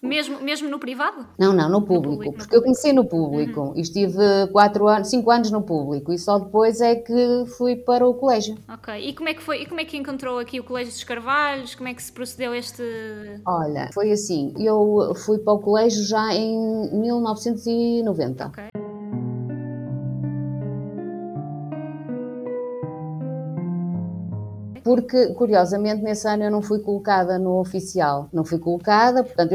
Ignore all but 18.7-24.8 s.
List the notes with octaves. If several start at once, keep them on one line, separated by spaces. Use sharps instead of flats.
G#3
B2
D4
C2
D4
G#3
F4
D3
D#4
B3
B4
D#3
C4
F3
G#2
G#2